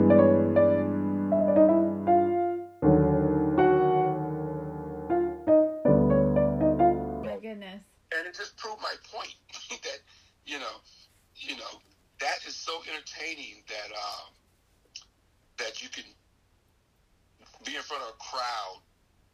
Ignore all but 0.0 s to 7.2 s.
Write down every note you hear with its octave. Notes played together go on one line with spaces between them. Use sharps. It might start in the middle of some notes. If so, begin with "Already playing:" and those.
Already playing: G2 E3 G#3 B3
D5
C#5
D5
E5
D#5
D5
D#4 D#5
E4 E5
F4 F5
D#2 D3 F#3
F#4 F#5
F4 F5
D#4 D#5
D2 D3 G3 B3 D5
C#5
D5
D#4 D#5
F4 F5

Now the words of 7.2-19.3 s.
my goodness. And it just proved my point that, you know, you know, that is so entertaining that um, that you can be in front of a crowd